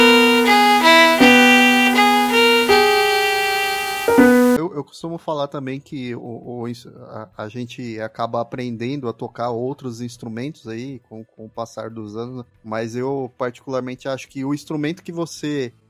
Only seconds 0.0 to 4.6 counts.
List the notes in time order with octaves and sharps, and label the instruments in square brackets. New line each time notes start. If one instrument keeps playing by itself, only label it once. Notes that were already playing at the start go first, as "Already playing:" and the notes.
Already playing: [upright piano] B3 B4 [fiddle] A#4
[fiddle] G#4
E4
[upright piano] B3 B4 [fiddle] G4
[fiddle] G#4
A#4
[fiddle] G4 [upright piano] G#4
[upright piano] A#4
B3 B4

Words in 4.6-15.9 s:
Eu, eu costumo falar também que o, o a, a gente acaba aprendendo a tocar outros instrumentos aí com, com o passar dos anos, mas eu particularmente acho que o instrumento que você